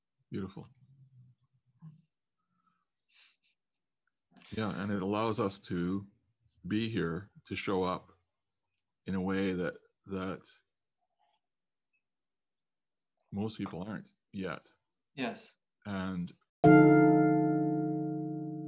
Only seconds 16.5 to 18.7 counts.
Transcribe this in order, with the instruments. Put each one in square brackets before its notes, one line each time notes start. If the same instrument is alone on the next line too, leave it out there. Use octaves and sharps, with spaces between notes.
[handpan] D3 F3 D#4 A4 F5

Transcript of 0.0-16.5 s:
beautiful yeah and it allows us to be here to show up in a way that that most people aren't yet. Yes. And